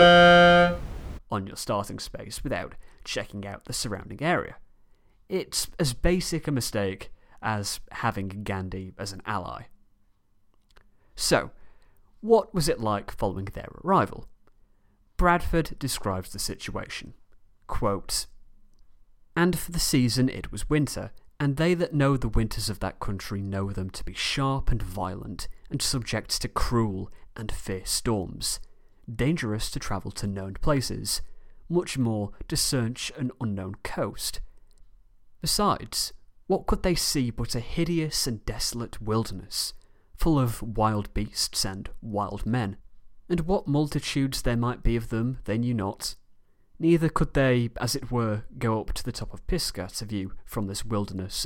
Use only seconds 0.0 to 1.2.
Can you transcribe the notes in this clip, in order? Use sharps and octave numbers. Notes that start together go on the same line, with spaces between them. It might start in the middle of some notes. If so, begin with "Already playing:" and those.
Already playing: F3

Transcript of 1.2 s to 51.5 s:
on your starting space without checking out the surrounding area. It's as basic a mistake as having Gandhi as an ally. So, what was it like following their arrival? Bradford describes the situation. Quote, and for the season it was winter, and they that know the winters of that country know them to be sharp and violent, and subject to cruel and fierce storms, dangerous to travel to known places, much more to search an unknown coast. Besides, what could they see but a hideous and desolate wilderness, full of wild beasts and wild men? And what multitudes there might be of them they knew not, Neither could they, as it were, go up to the top of Pisgah to view from this wilderness